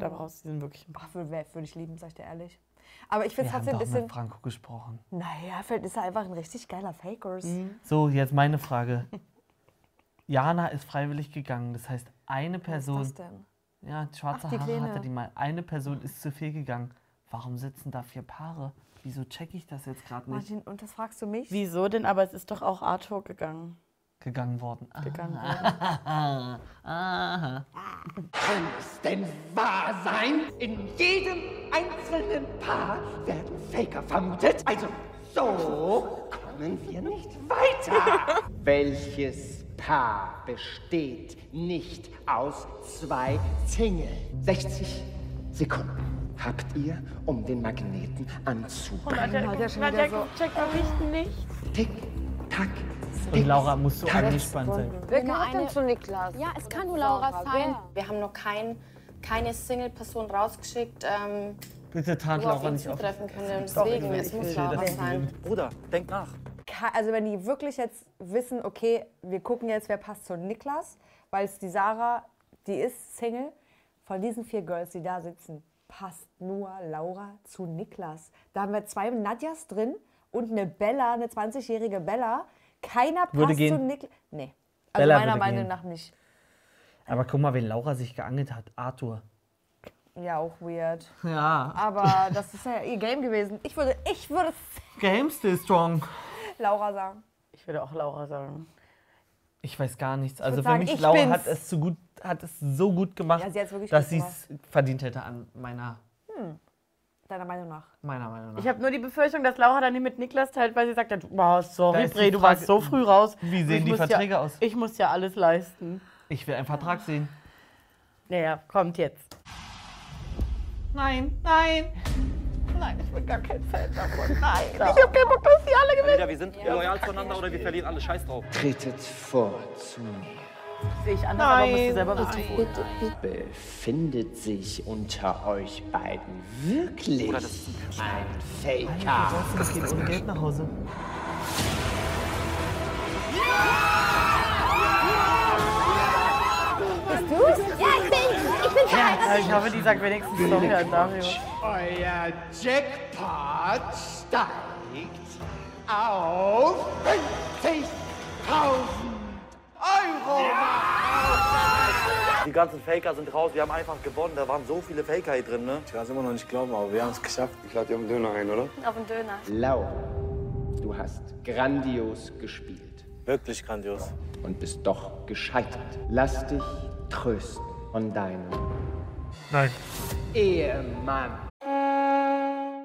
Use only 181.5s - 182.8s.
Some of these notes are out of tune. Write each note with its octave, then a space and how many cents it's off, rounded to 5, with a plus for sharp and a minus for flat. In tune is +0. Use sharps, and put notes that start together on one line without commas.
C#4 -5